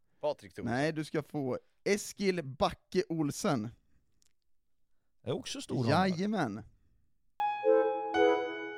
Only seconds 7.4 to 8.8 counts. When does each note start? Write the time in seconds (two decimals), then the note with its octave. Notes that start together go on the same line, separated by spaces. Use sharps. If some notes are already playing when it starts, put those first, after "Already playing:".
Already playing: G#5
7.62 E4 A4 C5
8.14 E4 G#4 B4 F#5